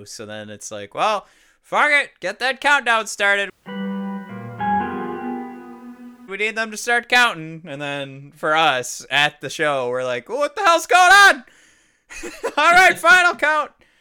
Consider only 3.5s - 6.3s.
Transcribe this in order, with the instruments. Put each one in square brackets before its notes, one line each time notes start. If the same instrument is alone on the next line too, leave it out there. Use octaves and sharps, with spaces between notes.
[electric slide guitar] F#3 G3 B4
A#2 A#3
F2 G3 G#5
B3 F4 G4 G#4 A#4
B3